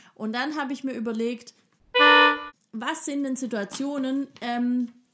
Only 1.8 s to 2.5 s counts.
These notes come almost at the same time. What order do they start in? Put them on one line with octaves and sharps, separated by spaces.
B4 D4 A#4